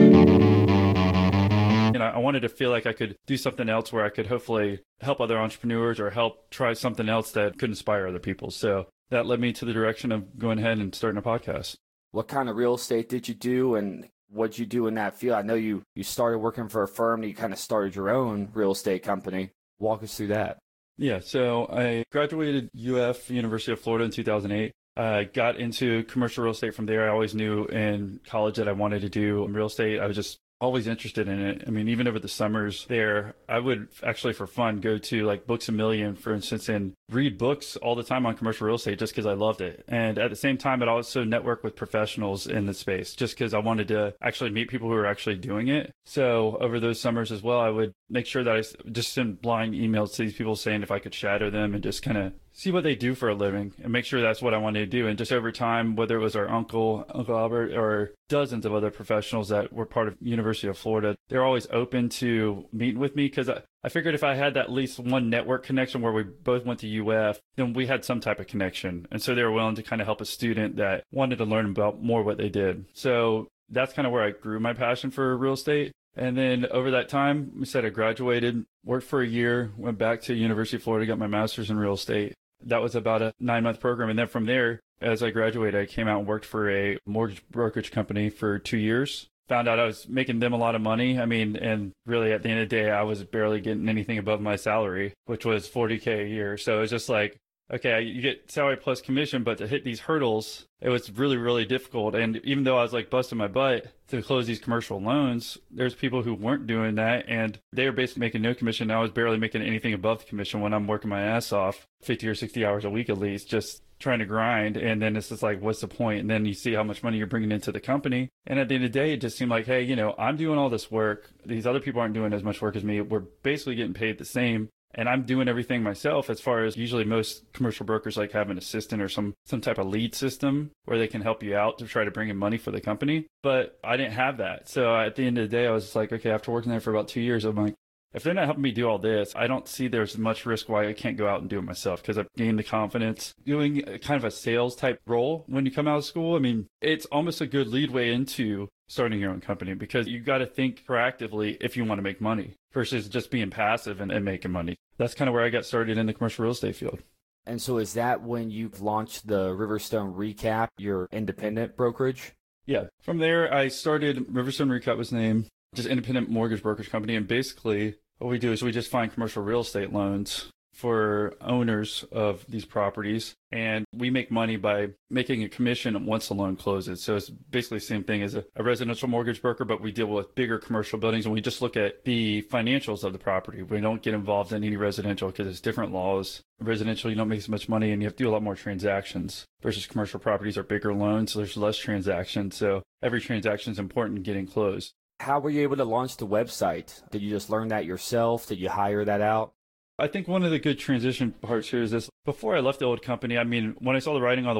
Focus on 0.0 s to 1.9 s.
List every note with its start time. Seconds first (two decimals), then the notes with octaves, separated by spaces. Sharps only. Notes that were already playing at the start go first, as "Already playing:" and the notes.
Already playing: C#3 F#3 A3 D4
0.13 F2
0.27 F#2
0.40 G#2
0.68 G2
0.95 F#2
1.14 F#2
1.32 G2
1.50 G#2
1.69 A2